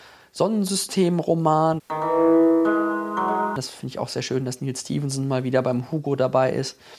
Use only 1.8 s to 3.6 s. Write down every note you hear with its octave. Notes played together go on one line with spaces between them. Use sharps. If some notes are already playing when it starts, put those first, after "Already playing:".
D#3
E3
G#3
F#3
G#3